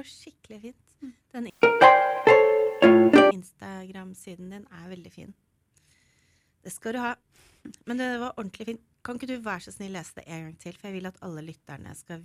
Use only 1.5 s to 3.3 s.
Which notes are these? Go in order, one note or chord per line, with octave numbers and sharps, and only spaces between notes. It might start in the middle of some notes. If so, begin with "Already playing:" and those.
A#4
C5 D5 G5 G#5 A#5 C6
A4 C5 C#5
A2 F4 C#5
D4 G4 D5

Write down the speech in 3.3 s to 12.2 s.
Instagram-siden din er veldig fin. Det skal du ha. Men det var ordentlig fint. Kan ikke du være så snill lese det en gang til, for jeg vil at alle lytterne skal